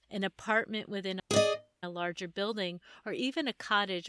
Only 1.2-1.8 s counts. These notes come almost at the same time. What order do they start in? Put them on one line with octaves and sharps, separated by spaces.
G#4 D5 D#5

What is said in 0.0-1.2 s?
an apartment within